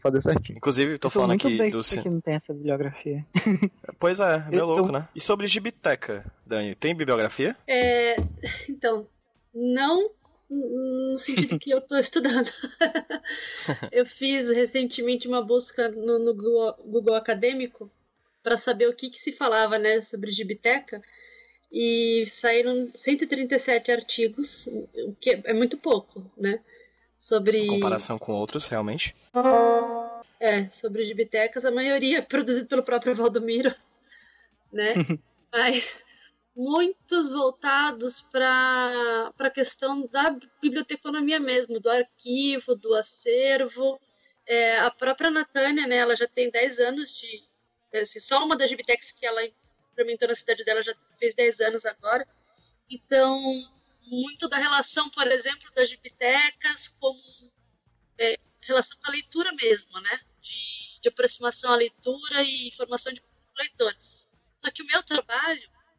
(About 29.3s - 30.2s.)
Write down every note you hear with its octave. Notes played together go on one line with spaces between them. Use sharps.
B3
C4
A#3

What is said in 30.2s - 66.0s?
É, sobre gibitecas, a maioria produzido pelo próprio Valdomiro, né? Mas muitos voltados para a questão da biblioteconomia mesmo, do arquivo, do acervo. É, a própria Natânia, né, ela já tem 10 anos de. Assim, só uma das bibliotecas que ela implementou na cidade dela já fez 10 anos agora. Então, muito da relação, por exemplo, das bibliotecas como é, relação com a leitura mesmo, né? De, de aproximação à leitura e formação de leitor. Só que o meu trabalho